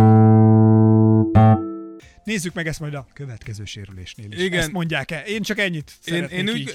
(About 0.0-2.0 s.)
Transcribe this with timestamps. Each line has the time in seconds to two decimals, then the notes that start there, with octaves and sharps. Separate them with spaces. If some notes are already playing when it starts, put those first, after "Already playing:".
Already playing: A2
1.35 A2